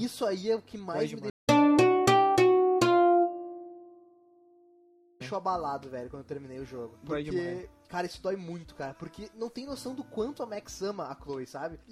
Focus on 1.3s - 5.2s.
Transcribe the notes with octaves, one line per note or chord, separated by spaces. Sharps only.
D4
F#4
G4
F#4
F4